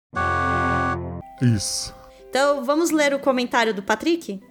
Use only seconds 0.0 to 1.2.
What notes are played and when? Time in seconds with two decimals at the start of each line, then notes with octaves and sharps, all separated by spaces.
0.16 F2 C3 G4 C#5 F#5